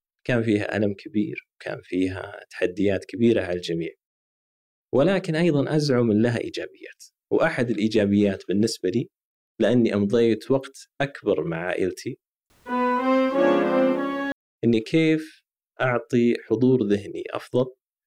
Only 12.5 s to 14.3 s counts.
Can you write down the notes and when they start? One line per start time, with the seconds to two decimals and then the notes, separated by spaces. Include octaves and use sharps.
12.69 B3 B4
13.01 C4 C5
13.34 F3 G#3 B3 C#4 D4 C#5
13.67 C4 C5
13.99 C#4 C#5